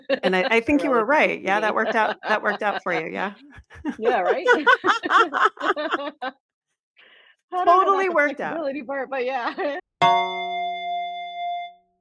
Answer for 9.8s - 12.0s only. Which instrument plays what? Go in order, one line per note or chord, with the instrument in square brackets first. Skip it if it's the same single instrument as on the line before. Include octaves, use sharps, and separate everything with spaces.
[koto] F#3 [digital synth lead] F5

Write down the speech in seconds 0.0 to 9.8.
and I, I think you were right. Yeah, that worked out. That worked out for you. Yeah. yeah. Right. totally worked out. Part, but yeah,